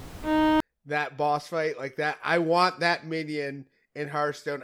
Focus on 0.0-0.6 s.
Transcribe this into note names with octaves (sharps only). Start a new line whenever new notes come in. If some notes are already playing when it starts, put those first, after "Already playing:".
D#4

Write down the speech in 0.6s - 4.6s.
that boss fight, like that. I want that minion in Hearthstone.